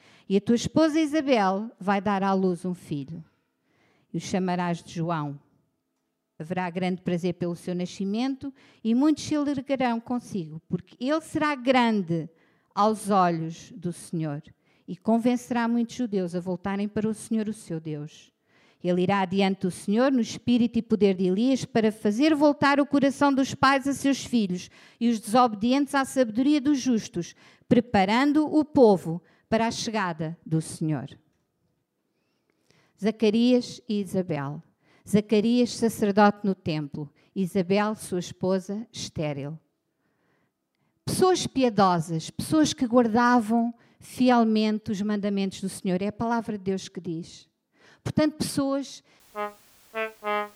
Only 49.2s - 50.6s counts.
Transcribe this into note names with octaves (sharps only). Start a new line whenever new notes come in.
G#3
A3
G#3